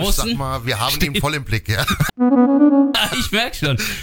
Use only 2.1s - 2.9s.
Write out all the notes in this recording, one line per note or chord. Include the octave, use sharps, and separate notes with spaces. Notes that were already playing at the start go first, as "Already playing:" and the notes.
B3
C#4
B3
C#4
D4
C#4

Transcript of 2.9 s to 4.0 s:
ich merke schon.